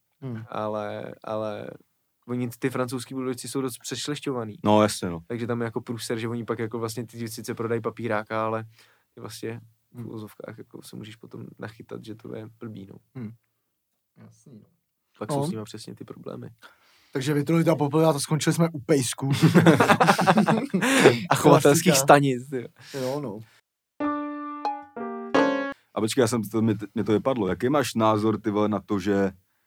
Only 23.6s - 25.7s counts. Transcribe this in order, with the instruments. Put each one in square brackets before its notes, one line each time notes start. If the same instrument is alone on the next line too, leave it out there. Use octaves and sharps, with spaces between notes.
[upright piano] D4 D6
[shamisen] G#5
[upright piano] A#3 G4
[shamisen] G#3 A#3 D4 [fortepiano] C#4 [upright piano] C5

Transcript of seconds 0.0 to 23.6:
Hmm. ale, ale oni ty francouzský buldočci jsou dost přešlešťovaný. No jasně, no. Takže tam je jako průser, že oni pak jako vlastně ty sice prodají papíráka, ale ty vlastně v Hmm. úzovkách jako se můžeš potom nachytat, že to je blbý, no. Jasný, no. Pak No. jsou s nimi přesně ty problémy. Takže vytruli a to skončili jsme u pejsků. A chovatelských stanic, ty. jo, no.